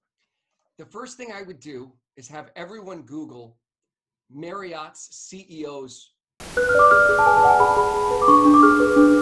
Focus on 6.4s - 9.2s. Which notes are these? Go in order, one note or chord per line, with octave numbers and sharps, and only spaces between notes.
B4 F#6
F6
D5 D6
G#4 F6
G#4
A5
B4 G#5
A5
D5 F#5
G#5
G#4 B5
A5
G#4 B5
G#4
B4
D6
D4 C#6
D4
D6
G#4 F6
B4
D4